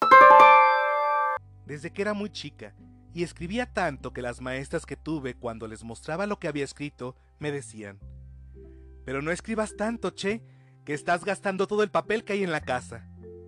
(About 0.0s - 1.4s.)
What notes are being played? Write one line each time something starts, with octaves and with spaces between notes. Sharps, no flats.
E6
C5
D5
A5
D6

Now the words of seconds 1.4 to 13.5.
Desde que era muy chica, y escribía tanto que las maestras que tuve cuando les mostraba lo que había escrito me decían, pero no escribas tanto, che, que estás gastando todo el papel que hay en la casa.